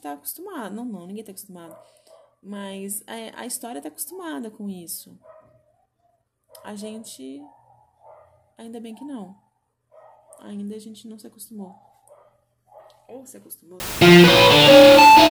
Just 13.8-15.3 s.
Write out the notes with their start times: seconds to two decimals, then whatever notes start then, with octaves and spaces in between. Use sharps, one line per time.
14.02 F3
14.24 B4 C#5
14.50 D3
14.67 D4 C#5
14.98 A5
15.17 D#4 E5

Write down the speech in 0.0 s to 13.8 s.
tá acostumado. Não, não, ninguém tá acostumado. Mas a, a história tá acostumada com isso. A gente. Ainda bem que não. Ainda a gente não se acostumou. Ou se acostumou